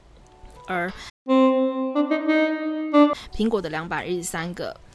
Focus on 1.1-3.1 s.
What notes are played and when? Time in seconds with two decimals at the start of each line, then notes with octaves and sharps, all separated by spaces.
1.29 C4
1.95 D4
2.11 D#4
2.28 D#4
2.93 D4